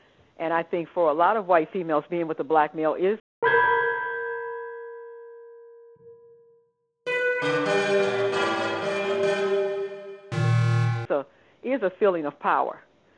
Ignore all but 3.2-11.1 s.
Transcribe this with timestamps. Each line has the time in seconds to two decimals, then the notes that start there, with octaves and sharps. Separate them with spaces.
3.43 A#4 B5 G6 G#6
7.07 B4
7.42 C#3
7.66 G3
7.99 A#2
8.32 G#2
8.82 G3
9.04 A2
9.23 G3
10.32 A#2 D#3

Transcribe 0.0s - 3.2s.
And I think for a lot of white females, being with a black male is